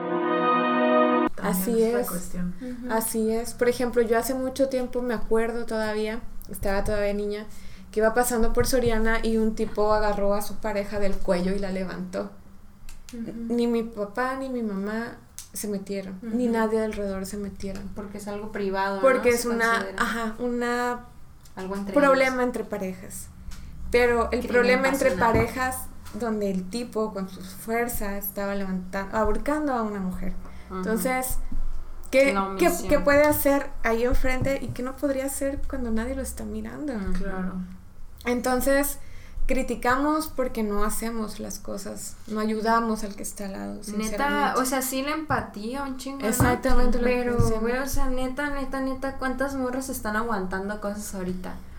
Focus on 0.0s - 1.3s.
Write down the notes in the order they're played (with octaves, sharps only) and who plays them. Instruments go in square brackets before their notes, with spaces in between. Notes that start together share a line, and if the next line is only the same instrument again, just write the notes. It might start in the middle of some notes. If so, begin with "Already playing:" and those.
Already playing: [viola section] F3 B3 D#4
D#5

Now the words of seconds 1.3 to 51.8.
también Así es. cuestión. Así es. Por ejemplo, yo hace mucho tiempo me acuerdo todavía, estaba todavía niña, que iba pasando por Soriana y un tipo agarró a su pareja del cuello y la levantó. Ni mi papá ni mi mamá se metieron, ni nadie alrededor se metieron. Porque es algo privado. ¿no? Porque es una, considera ajá, una algo entre problema ellos. entre parejas. Pero el Crimen problema entre parejas donde el tipo con sus fuerzas estaba levantando, ahorcando a una mujer. Entonces, ¿qué, qué, qué puede hacer ahí enfrente y qué no podría hacer cuando nadie lo está mirando? Claro. Entonces, criticamos porque no hacemos las cosas, no ayudamos al que está al lado. Neta, o sea, sí la empatía, un chingo. Exactamente Pero, güey, o sea, neta, neta, neta, ¿cuántas morras están aguantando cosas ahorita?